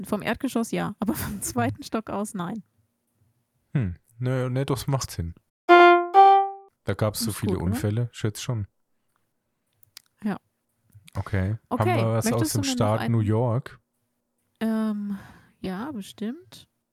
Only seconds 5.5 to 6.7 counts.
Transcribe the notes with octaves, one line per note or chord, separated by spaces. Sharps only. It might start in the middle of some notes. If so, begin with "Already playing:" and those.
F4
G4